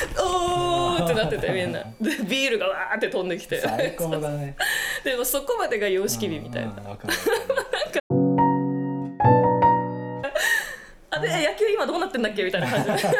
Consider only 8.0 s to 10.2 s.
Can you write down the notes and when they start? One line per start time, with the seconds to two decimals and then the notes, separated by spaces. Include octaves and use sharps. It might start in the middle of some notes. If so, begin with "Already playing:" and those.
8.10 C#3 F#3 B3
8.38 A#5
9.20 G#5
9.24 B2 F#3 B3 D4 A5
9.43 A#5
9.62 A#5